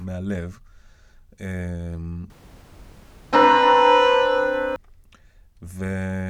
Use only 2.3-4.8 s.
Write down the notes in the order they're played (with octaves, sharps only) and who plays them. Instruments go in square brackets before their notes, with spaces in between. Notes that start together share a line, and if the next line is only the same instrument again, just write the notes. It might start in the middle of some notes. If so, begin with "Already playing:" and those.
[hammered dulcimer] C4 D4 A#5 [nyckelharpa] B4